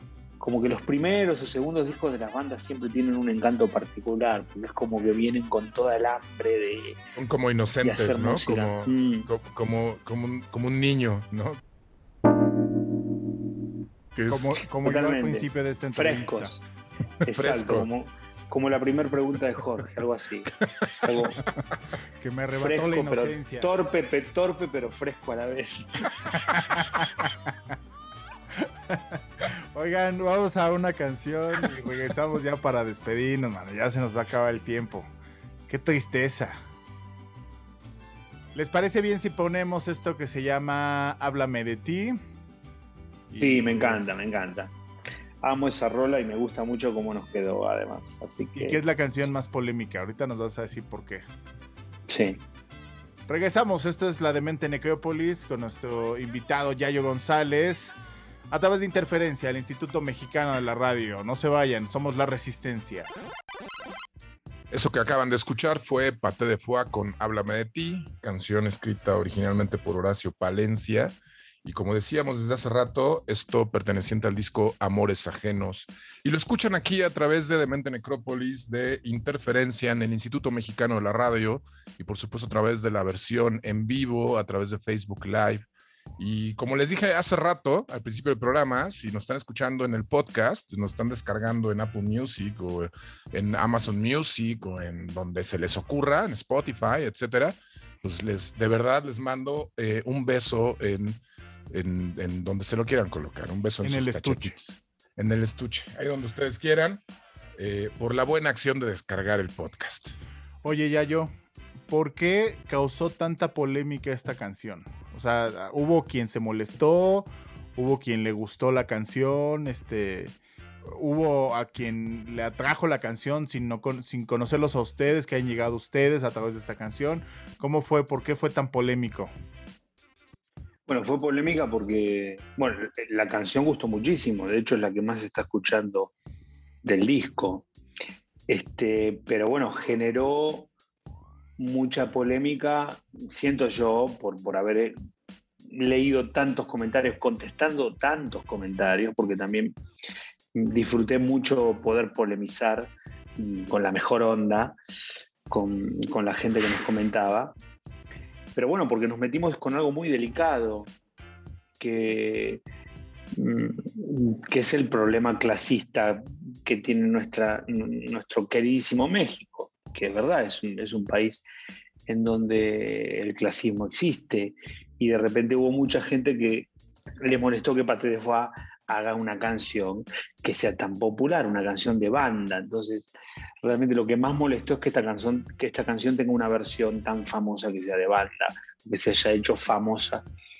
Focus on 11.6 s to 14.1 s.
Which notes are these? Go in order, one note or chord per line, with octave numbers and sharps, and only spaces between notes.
A#2 G#3 B3 D4 D#4 F4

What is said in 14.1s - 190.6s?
Que es... Como, como yo al principio de esta entrevista. Frescos. Exacto, Fresco. como, como la primera pregunta de Jorge, algo así. Algo que me arrebató fresco, la inocencia. Pero torpe, pe, torpe, pero fresco a la vez. Oigan, vamos a una canción y regresamos ya para despedirnos, mano. Ya se nos va a acabar el tiempo. Qué tristeza. ¿Les parece bien si ponemos esto que se llama Háblame de ti? Y sí, me encanta, me encanta amo esa rola y me gusta mucho cómo nos quedó además. Así que... ¿Y qué es la canción más polémica? Ahorita nos vas a decir por qué. Sí. Regresamos, esta es la de Mente Necrópolis con nuestro invitado Yayo González. A través de Interferencia, el Instituto Mexicano de la Radio. No se vayan, somos la resistencia. Eso que acaban de escuchar fue Pate de Foie con Háblame de ti, canción escrita originalmente por Horacio Palencia y como decíamos desde hace rato, esto perteneciente al disco Amores Ajenos. Y lo escuchan aquí a través de Demente Necrópolis, de Interferencia en el Instituto Mexicano de la Radio y por supuesto a través de la versión en vivo, a través de Facebook Live. Y como les dije hace rato, al principio del programa, si nos están escuchando en el podcast, nos están descargando en Apple Music o en Amazon Music o en donde se les ocurra, en Spotify, etcétera, pues les, de verdad les mando eh, un beso en en, en, donde se lo quieran colocar. Un beso en, en el estuche. En el estuche, ahí donde ustedes quieran, eh, por la buena acción de descargar el podcast. Oye, ya yo, ¿por qué causó tanta polémica esta canción? O sea, hubo quien se molestó, hubo quien le gustó la canción, este, hubo a quien le atrajo la canción sin, no, sin conocerlos a ustedes, que han llegado ustedes a través de esta canción. ¿Cómo fue? ¿Por qué fue tan polémico? Bueno, fue polémica porque, bueno, la canción gustó muchísimo, de hecho es la que más se está escuchando del disco. Este, pero bueno, generó mucha polémica, siento yo, por, por haber leído tantos comentarios, contestando tantos comentarios, porque también disfruté mucho poder polemizar con la mejor onda, con, con la gente que nos comentaba pero bueno, porque nos metimos con algo muy delicado, que, mm, que es el problema clasista que tiene nuestra, nuestro queridísimo México, que es verdad, es un, es un país en donde el clasismo existe y de repente hubo mucha gente que le molestó que Pate de haga una canción que sea tan popular, una canción de banda. Entonces, realmente lo que más molestó es que esta canción, que esta canción tenga una versión tan famosa que sea de banda, que se haya hecho famosa